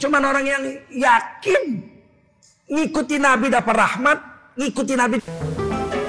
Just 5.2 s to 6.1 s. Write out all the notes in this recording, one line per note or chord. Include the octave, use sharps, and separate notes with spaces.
E3
F2 D3 D#3
D2 A2 G4
A#1 F2 A3 C4 G5 E6
B3 F#4 G#4 C#5 D5 E5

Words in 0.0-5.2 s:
Cuman orang yang yakin. Ngikuti Nabi dapat rahmat. Ngikuti Nabi